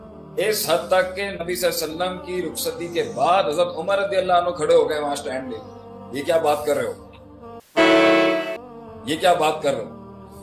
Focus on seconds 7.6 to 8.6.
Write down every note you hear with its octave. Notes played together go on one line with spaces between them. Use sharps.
D#3 F#3 A3 E4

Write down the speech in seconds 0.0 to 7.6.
اس حد تک کہ نبی صلی اللہ علیہ وسلم کی رخصتی کے بعد حضرت عمر رضی اللہ عنہ کھڑے ہو گئے وہاں سٹینڈ لے۔ یہ کیا بات کر رہے ہو؟